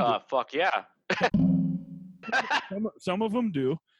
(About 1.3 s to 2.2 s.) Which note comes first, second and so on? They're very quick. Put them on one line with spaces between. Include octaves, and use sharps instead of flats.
G#3 E3 C4 F#3